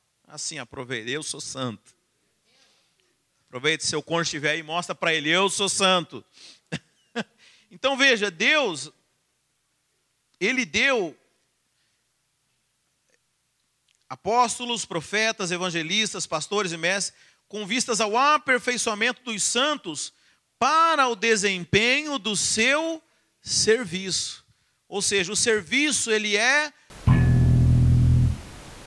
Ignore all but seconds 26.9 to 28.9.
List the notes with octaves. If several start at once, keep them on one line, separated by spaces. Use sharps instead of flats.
E1 D#2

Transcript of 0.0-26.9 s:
Assim, aproveite, eu sou santo. Aproveite seu cônjuge estiver aí mostra para ele, eu sou santo. então veja, Deus, Ele deu apóstolos, profetas, evangelistas, pastores e mestres com vistas ao aperfeiçoamento dos santos para o desempenho do seu serviço. Ou seja, o serviço ele é